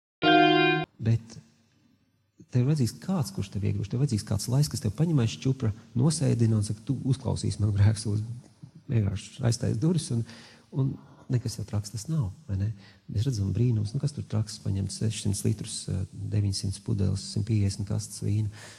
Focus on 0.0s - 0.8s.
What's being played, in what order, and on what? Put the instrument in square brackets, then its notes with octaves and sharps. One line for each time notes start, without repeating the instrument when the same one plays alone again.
[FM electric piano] D#3 F5 G6 [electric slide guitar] F4 [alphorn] F#4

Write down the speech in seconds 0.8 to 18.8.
Bet tev ir vajadzīgs kāds, kurš tev iegūst. Tev ir vajadzīgs kāds laiks, kas tev paņemais čupra, nosēdina un saka, tu uzklausīsi man grēks vienkārši aiztais durvis. Un, un nekas jau traks tas nav. Mēs redzam brīnums, nu, kas tur traks, paņemt 600 litrus, 900 pudeles, 150 kastes vīnu.